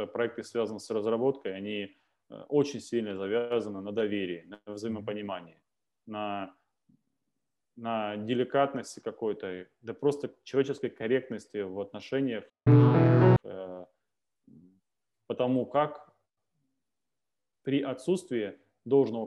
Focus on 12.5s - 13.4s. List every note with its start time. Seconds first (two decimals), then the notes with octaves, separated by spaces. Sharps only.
12.66 B2 D3
12.94 E3
13.21 F#3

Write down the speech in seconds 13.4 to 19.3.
э, потому как при отсутствии должного